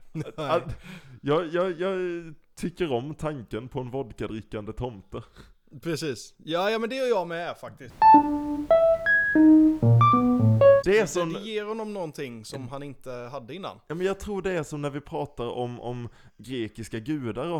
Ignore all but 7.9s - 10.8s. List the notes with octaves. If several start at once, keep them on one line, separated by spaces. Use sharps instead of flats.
A5
D4
E5
G#6
D#4
A#2
D6
B3
A2
C#5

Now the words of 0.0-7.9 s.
Att, jag, jag, jag tycker om tanken på en vodkadrickande tomte. Precis. Ja, ja men det gör jag med faktiskt.